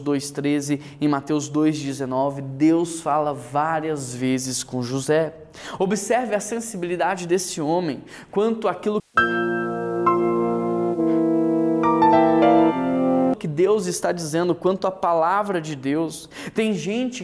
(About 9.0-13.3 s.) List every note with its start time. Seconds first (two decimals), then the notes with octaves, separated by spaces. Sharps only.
9.17 A#2 F3 A#3 F4 E6 G6
10.06 C6 E6
10.95 E3 A#3 E4
11.83 A#5 D6
12.02 A5
12.13 E5 G5
12.42 D5 F5
12.72 C3 F3 C4